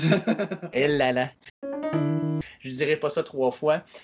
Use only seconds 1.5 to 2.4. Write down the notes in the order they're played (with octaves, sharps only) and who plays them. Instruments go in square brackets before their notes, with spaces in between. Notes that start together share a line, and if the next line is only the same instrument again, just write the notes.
[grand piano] C#4
D4
D#4
[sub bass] D#3 [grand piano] D4 E4
[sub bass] D3
D#3
D#3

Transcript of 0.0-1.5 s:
Et là là,